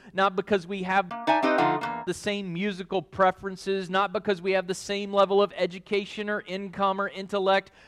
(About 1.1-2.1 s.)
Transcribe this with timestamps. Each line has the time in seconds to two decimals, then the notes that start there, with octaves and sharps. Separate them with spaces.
1.11 A#3
1.27 D#4 D5 E5 G#5 A5
1.42 C4 D#4 G4 B4 D#5
1.58 D3 F3 A3 D#4 F4 F#5
1.81 E2 G#2 A#3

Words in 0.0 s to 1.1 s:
not because we have